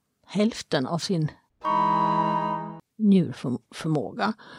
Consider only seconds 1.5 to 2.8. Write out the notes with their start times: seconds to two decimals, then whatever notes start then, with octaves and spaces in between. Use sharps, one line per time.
1.65 E3 G#3 D#4 B5 C#6